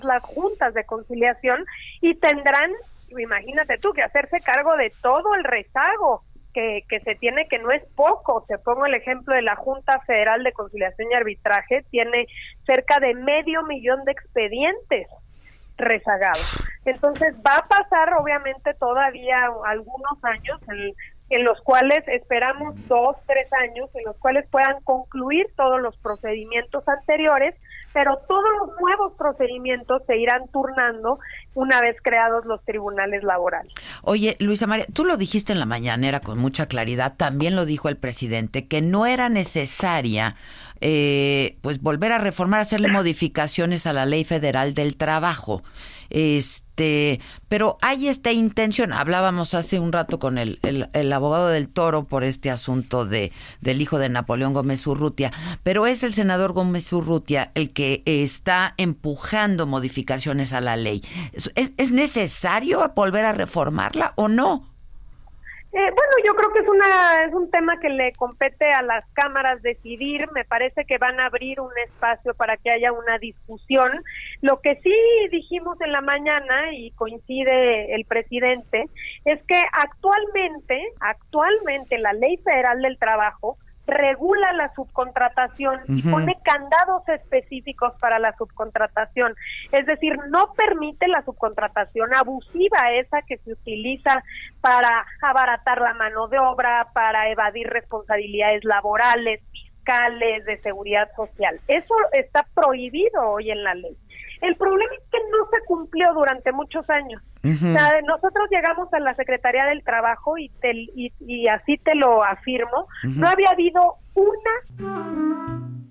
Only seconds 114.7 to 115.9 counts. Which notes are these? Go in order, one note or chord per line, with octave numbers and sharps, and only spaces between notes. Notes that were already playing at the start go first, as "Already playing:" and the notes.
Already playing: B2
G#3 G4
E4
C#4 D#4
E4
B2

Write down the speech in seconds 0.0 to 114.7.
las juntas de conciliación y tendrán, imagínate tú, que hacerse cargo de todo el rezago que, se tiene, que no es poco. Te pongo el ejemplo de la Junta Federal de Conciliación y Arbitraje, tiene cerca de medio millón de expedientes rezagados. Entonces va a pasar obviamente todavía algunos años, en los cuales esperamos dos, tres años, en los cuales puedan concluir todos los procedimientos anteriores, pero todos los nuevos procedimientos se irán turnando una vez creados los tribunales laborales. Oye, Luisa María, tú lo dijiste en la mañanera con mucha claridad, también lo dijo el presidente, que no era necesaria eh, pues volver a reformar, hacerle modificaciones a la ley federal del trabajo. Este, pero hay esta intención. Hablábamos hace un rato con el, el, abogado del Toro por este asunto de del hijo de Napoleón Gómez Urrutia, pero es el senador Gómez Urrutia el que está empujando modificaciones a la ley. ¿Es, es necesario volver a reformarla o no? Eh, bueno, yo creo que es una es un tema que le compete a las cámaras decidir. Me parece que van a abrir un espacio para que haya una discusión. Lo que sí dijimos en la mañana y coincide el presidente es que actualmente, actualmente la Ley Federal del Trabajo regula la subcontratación y pone candados específicos para la subcontratación. Es decir, no permite la subcontratación abusiva, esa que se utiliza para abaratar la mano de obra, para evadir responsabilidades laborales, fiscales, de seguridad social. Eso está prohibido hoy en la ley. El problema es que no se cumplió durante muchos años. nosotros llegamos a la Secretaría del Trabajo y, y, así te lo afirmo, no había habido una